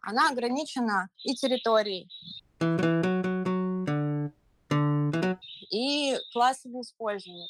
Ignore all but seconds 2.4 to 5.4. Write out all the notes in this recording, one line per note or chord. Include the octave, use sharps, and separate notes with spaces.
E3
F#3
E3
F#3
F#3
F#3
D3
D3
E3
F#3